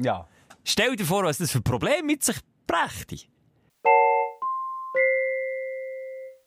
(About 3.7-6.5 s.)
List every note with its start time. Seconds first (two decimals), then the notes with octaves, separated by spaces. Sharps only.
3.85 A#4 C#5 F#5 A5 C7 E7
4.42 C6
4.95 C5 B6 C7